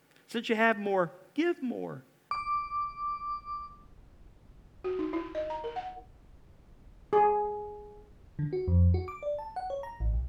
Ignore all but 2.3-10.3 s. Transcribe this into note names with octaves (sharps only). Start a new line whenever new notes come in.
D6
F#4
D#4
E4
D#5
A#5
A#4
F#5
G#4
D3
F#4
F2
F#4
D6
D5
A5
F#5
C#5
A#5
A1
B1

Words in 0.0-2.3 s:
Since you have more, give more.